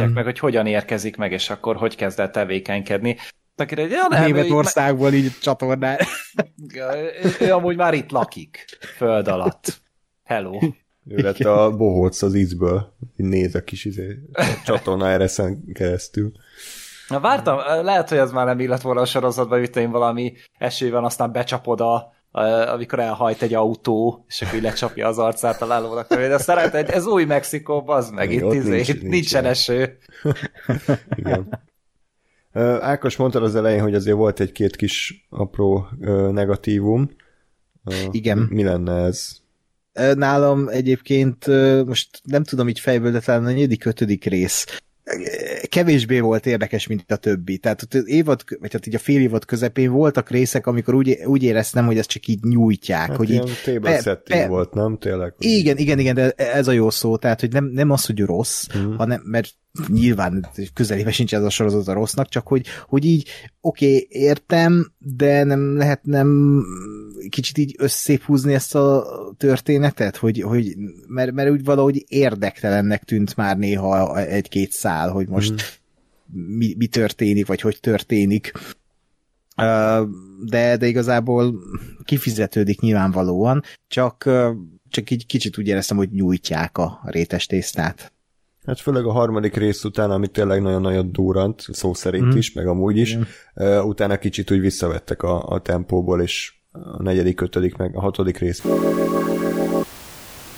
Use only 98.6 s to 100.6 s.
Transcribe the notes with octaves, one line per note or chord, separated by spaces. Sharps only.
F3 A3 C#4 D#4 G4 C#5